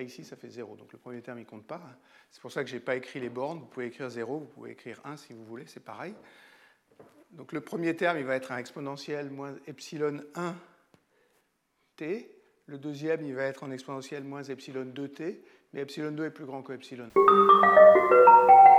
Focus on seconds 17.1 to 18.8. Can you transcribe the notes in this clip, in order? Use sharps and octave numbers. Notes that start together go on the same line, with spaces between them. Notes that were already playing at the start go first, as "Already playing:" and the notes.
G4
D#6
D6
F5
D#5
F#4
B4
A#5
G5
F#5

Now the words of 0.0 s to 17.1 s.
ici, ça fait 0. Donc le premier terme il compte pas. C'est pour ça que je n'ai pas écrit les bornes. Vous pouvez écrire 0, vous pouvez écrire 1 si vous voulez, c'est pareil. Donc le premier terme il va être un exponentiel moins epsilon 1 t. Le deuxième, il va être en exponentielle moins epsilon 2t, mais epsilon 2 est plus grand que epsilon